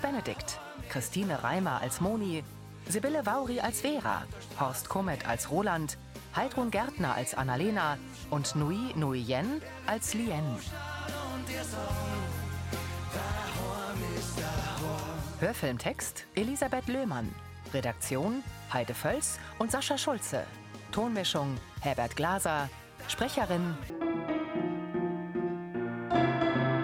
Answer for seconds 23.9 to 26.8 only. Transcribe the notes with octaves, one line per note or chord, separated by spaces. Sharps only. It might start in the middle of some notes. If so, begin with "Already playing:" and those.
Already playing: E3 F#3
E4
E3
D#4
F3
F3
F3
A#2
F4
C3 E4
E4
C3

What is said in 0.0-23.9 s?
Benedikt, Christine Reimer als Moni, Sibylle Vauri als Vera, Horst Komet als Roland, Heidrun Gärtner als Annalena und Nui Nuyen als Lien. Hörfilmtext Elisabeth Löhmann. Redaktion Heide Völz und Sascha Schulze. Tonmischung Herbert Glaser. Sprecherin